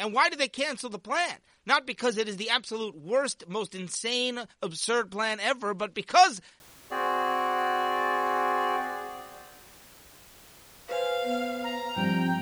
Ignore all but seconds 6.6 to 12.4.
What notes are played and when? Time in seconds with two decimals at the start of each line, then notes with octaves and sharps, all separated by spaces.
6.91 C4 F#4 G#4 D5
10.89 B4 C5 F5 G#5
11.24 B3
11.64 A#5
11.96 G2 F3 G3 C4 G5